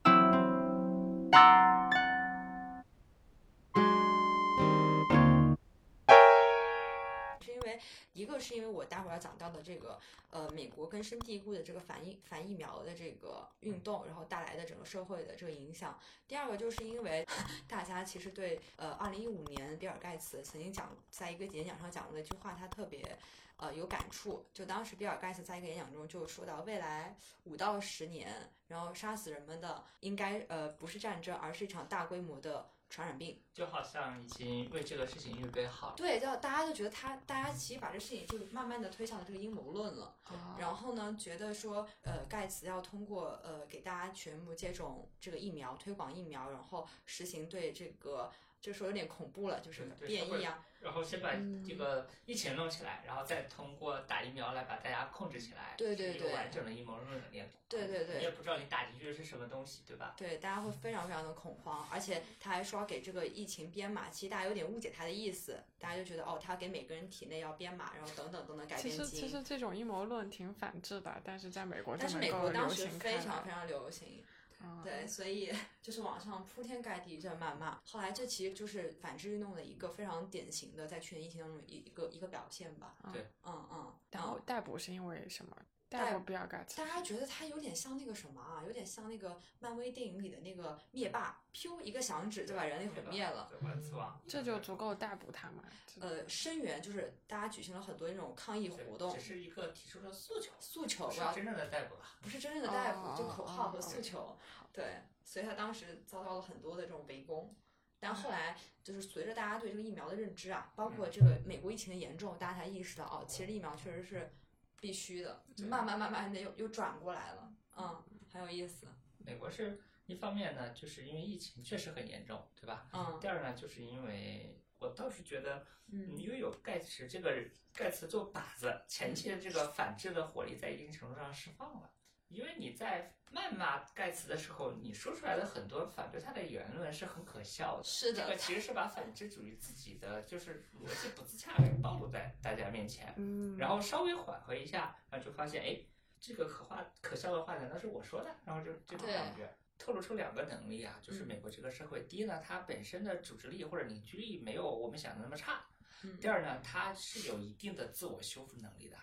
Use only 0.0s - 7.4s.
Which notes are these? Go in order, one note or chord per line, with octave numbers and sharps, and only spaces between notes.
F#3 C4 E4 E6
C4
F#5 A#5 C6 D6 E6 A6
F#5 A6
F#3 G#3 D4 C6
D#3 G3 C4
D#2 D3 D#3 A#3 C4 F4 C#5
A#4 C#5 E5 G5 G#5